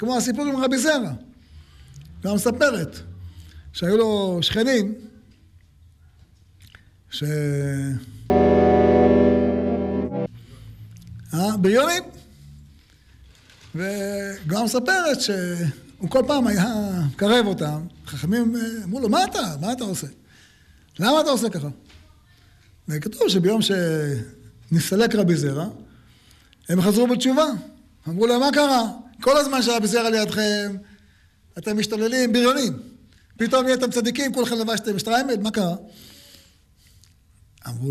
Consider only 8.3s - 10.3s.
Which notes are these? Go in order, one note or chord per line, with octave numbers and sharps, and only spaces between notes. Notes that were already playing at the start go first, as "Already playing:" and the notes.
Already playing: E2 B2 G3 B3
A#3
A3
A#3
B3
C4
C3 E3 G3 C#4